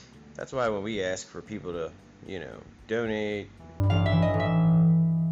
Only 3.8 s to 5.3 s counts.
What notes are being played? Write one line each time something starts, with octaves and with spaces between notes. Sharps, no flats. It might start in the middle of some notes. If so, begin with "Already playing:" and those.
Already playing: G2
A1 F5
E5
E3
D#5
A1
E5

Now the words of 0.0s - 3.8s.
That's why when we ask for people to, you know, donate